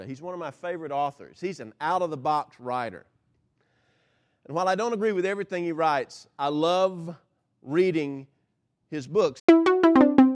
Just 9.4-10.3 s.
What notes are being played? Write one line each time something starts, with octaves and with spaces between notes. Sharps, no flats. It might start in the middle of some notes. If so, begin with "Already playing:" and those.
E4
F#4
E4
C4
D4
C4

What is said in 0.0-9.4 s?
He's one of my favorite authors. He's an out of the box writer. And while I don't agree with everything he writes, I love reading his books.